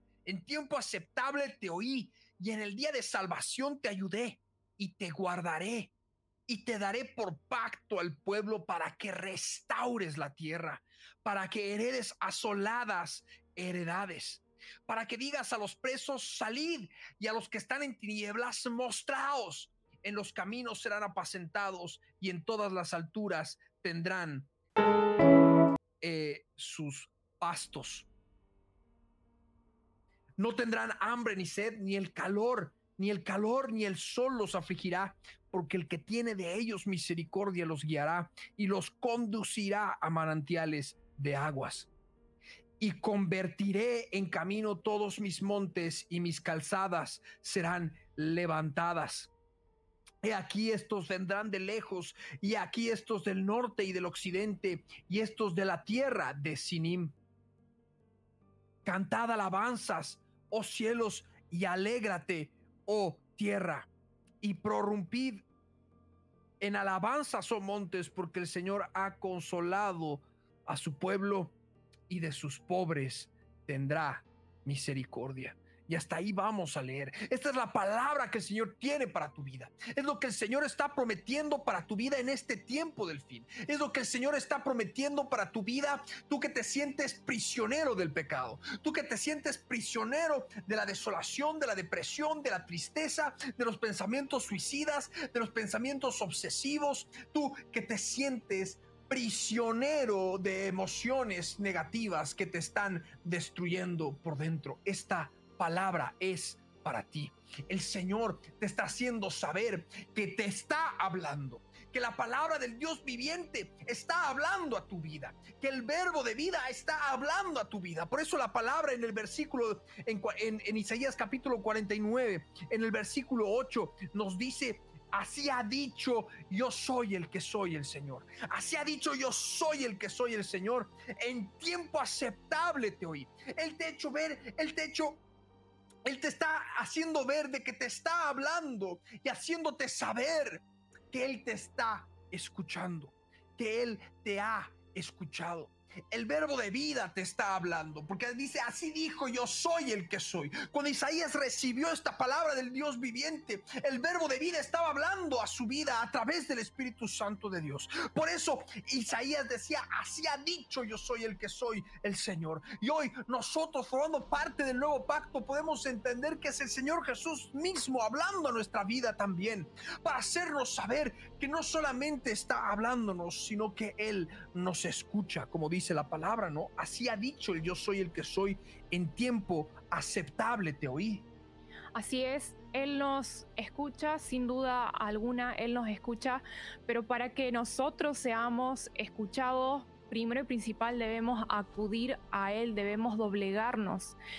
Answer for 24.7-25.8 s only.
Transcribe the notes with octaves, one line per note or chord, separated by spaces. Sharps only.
G#3 A4
E3 C#4 E4 C#5